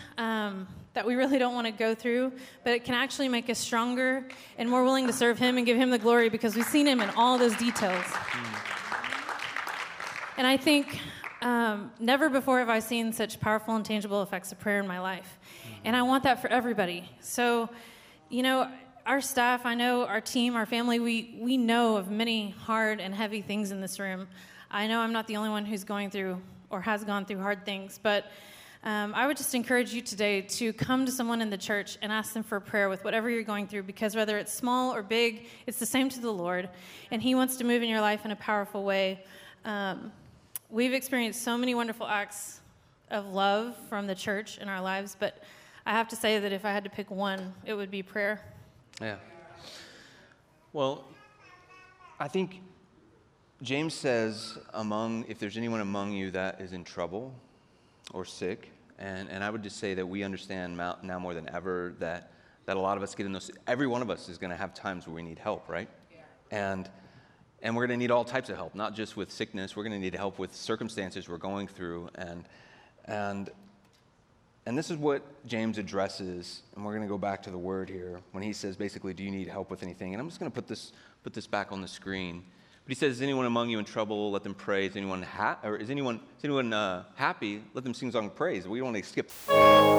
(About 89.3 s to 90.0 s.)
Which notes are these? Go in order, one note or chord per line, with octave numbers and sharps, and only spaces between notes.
G#2 D#3 G#3 C#5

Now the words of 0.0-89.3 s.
um, that we really don't want to go through, but it can actually make us stronger and more willing to serve Him and give Him the glory because we've seen Him in all those details. And I think um, never before have I seen such powerful and tangible effects of prayer in my life. And I want that for everybody. So, you know, our staff, I know our team, our family, we, we know of many hard and heavy things in this room. I know I'm not the only one who's going through or has gone through hard things. But um, I would just encourage you today to come to someone in the church and ask them for prayer with whatever you're going through, because whether it's small or big, it's the same to the Lord, and He wants to move in your life in a powerful way. Um, we've experienced so many wonderful acts of love from the church in our lives, but I have to say that if I had to pick one, it would be prayer. Yeah. Well, I think James says, among, if there's anyone among you that is in trouble or sick, and, and I would just say that we understand now more than ever that, that a lot of us get in those, every one of us is going to have times where we need help, right? Yeah. And, and we're going to need all types of help, not just with sickness. We're going to need help with circumstances we're going through. And, and, and this is what James addresses, and we're going to go back to the word here when he says basically, Do you need help with anything? And I'm just going to put this, put this back on the screen. But he says, Is anyone among you in trouble? Let them pray. Is anyone, ha- or is anyone, is anyone uh, happy? Let them sing song of praise. We don't want to skip